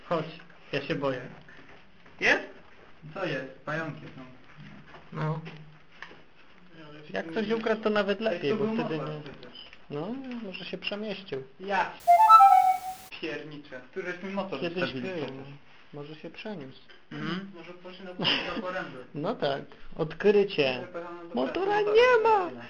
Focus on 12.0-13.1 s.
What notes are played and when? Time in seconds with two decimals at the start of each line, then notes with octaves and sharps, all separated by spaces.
12.08 F5
12.18 A5
12.29 E6
12.39 G5
12.50 F#5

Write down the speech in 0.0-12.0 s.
Chodź, ja się boję. Jest? Co jest? Pająki są. No. Jak ktoś ukradł, to nawet lepiej, bo wtedy nie... No, może się przemieścił. Ja